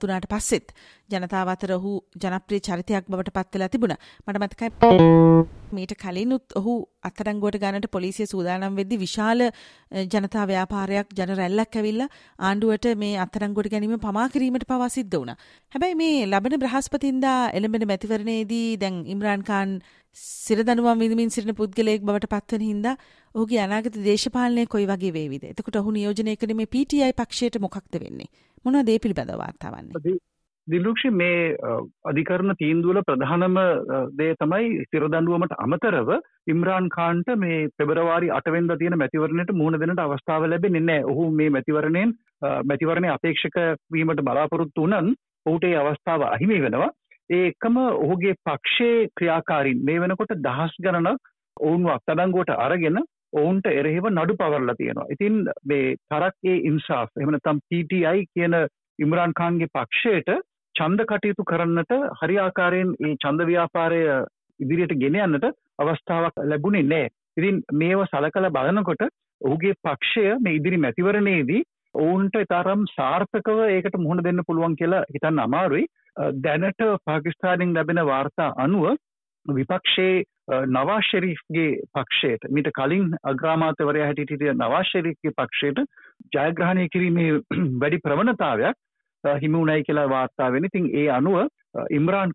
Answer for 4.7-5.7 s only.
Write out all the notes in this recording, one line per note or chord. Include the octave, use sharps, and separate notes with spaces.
A#3
F#3
E3